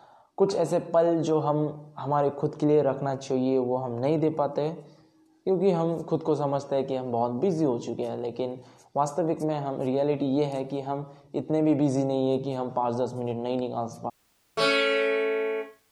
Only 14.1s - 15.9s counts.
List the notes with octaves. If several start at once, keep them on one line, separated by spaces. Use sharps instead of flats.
A3 C#4